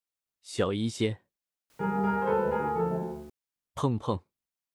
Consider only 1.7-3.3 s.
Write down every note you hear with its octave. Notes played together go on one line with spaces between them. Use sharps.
G3 G#4 A#4
G2
G#4 A#4
G2
C5
D2 A4 B4
D2
G#4 A#4
D3
F3 A4
D2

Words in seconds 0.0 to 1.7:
小医仙，